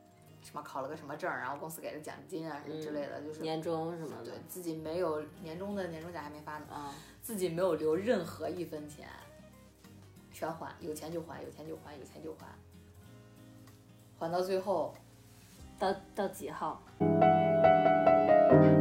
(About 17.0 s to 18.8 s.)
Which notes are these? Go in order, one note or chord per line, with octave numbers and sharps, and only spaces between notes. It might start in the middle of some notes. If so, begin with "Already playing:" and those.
Already playing: G2 E3 G#3 E5 F#5
E5 F#5
E5 F#5
E5 F#5
E5 F#5
D#5 F5
G2 D#3 G3 C4 D#5